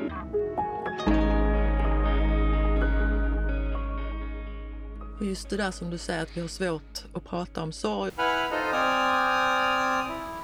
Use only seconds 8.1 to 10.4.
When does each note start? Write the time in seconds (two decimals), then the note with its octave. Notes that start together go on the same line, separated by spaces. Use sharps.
8.18 E4 B4 F#5 G#5 B5 F6
8.51 D#4 F4 A4 C5 D#5
8.72 C4 D5 G#5 D#6 F6
10.09 E4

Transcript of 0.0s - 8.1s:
Och just det där som du säger att vi har svårt att prata om sorg